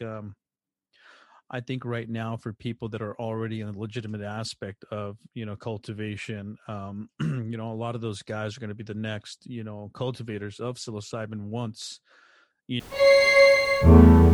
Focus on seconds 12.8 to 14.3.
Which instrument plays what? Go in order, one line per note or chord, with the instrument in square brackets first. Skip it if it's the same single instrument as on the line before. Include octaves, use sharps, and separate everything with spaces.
[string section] C#5 C7
[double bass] E2 [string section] G3 A3 B3